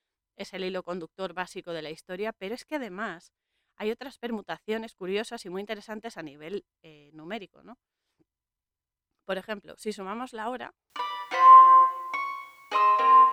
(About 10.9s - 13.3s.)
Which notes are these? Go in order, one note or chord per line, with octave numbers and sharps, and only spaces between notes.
D5 B5
F4 F#4 C5 B5
C#6
G#4 D#5 C6 E6
A#3 C4 F4 A#5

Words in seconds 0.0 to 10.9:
es el hilo conductor básico de la historia, pero es que además hay otras permutaciones curiosas y muy interesantes a nivel eh, numérico. ¿no? Por ejemplo, si sumamos la hora,